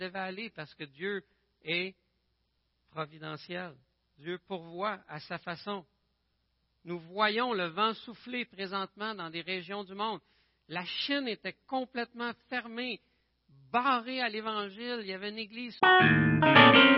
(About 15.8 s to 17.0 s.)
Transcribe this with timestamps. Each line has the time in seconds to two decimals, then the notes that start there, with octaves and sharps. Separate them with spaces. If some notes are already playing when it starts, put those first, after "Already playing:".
15.83 F#4
16.00 D#2 A2
16.42 C#3 D#4
16.55 A#2 B3 C#4 G#4 A4 D5
16.74 C4 C#4 A#4 C5